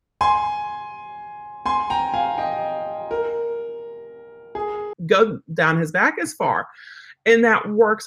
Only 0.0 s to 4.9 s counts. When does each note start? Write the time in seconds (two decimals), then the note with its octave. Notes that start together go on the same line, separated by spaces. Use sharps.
0.21 G#5 C6
1.66 G#5 C6
1.90 G5 A#5
2.14 F5 G#5
2.38 D#5 G5
3.11 A#4
4.55 G#4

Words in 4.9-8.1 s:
go down his back as far and that works